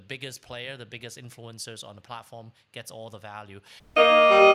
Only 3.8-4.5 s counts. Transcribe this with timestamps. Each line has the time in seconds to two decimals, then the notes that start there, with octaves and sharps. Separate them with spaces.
3.97 A#3 D#5
4.30 G3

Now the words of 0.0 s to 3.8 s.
biggest player the biggest influencers on the platform gets all the value.